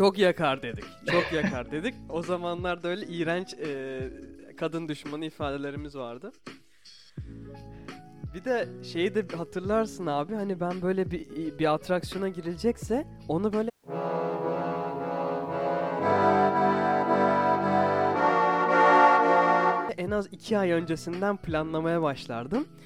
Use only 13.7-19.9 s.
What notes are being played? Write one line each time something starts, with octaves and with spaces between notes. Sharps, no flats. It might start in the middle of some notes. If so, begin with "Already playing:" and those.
F2 C#3 E3
F2 C#3 E3
F2 C#3 E3
F2 C#3 E3
G2 D3 G3 B3 E4
G2 D3 G3 B3 E4
G2 D3 G3 B3 E4
G2 D3 G3 B3 E4
F3 A#3 D4 F#4 A#4
F3 A#3 D4 F#4 A#4
F3 A#3 D4 F#4 A#4